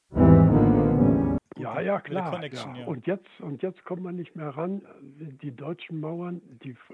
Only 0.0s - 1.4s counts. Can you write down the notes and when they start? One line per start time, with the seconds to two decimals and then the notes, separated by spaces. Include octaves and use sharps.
0.14 G#1 E2 E3 G3 C4
0.51 A1 D3 D#3 F3 A#3 B3
0.95 E2 A2 G3 C#4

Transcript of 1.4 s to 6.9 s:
ja, ja, klar. Ja. Ja. Und, jetzt, und jetzt kommt man nicht mehr ran. Die deutschen Mauern, die,